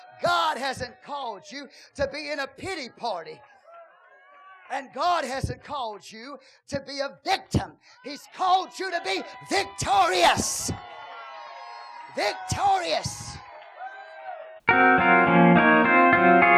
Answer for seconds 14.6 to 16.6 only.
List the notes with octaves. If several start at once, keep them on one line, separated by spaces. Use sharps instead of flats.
C4 F#4 A#4
F#3 C4 F4 A#4
F3 A#3 C#4
A#3 D#4 A#4 C#5
C4 F4 C5
F#3 C4 F4
F4 G#4 C#5